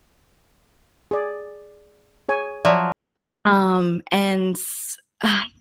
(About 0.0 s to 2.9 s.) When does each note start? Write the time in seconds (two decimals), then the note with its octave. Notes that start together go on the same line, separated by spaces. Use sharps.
1.11 G#4 D5
2.29 G#4 C#5 G#5
2.65 F3 F#3 D5 E5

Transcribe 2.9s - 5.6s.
Um, and uh,